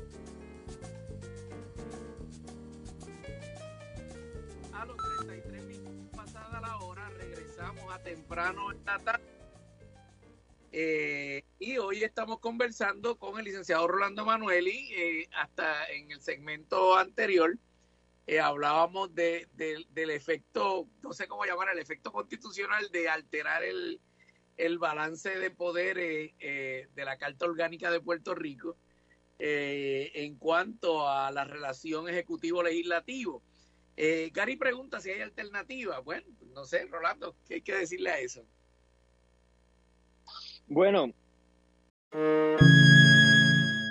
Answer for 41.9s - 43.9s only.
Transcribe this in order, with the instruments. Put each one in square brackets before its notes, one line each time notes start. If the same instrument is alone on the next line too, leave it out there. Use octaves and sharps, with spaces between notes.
[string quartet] D#3
[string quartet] A2 G#6 [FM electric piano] C#3 E3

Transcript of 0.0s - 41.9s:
A los 33 minutos pasada la hora regresamos a temprano en la tarde eh, y hoy estamos conversando con el licenciado Rolando Manueli. Eh, hasta en el segmento anterior eh, hablábamos de, del efecto, no sé cómo llamar, el efecto constitucional de alterar el, el balance de poder de la Carta Orgánica de Puerto Rico en cuanto a la relación ejecutivo-legislativo. Gary pregunta si hay alternativa. Bueno, no sé, Rolando, ¿qué hay que decirle a eso? Bueno,